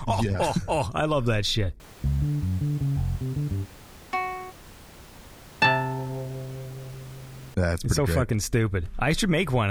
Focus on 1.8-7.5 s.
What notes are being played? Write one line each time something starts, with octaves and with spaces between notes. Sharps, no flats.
C#2
D3
F#2
D3
C#3
F1
C3
D3
G2
F#4
C3 A5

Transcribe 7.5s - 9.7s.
That's it's so great. fucking stupid. I should make one.